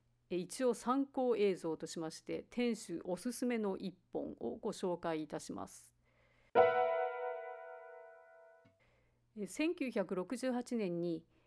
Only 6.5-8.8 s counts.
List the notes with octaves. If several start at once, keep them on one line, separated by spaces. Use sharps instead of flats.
A#4 B4 E5 F#5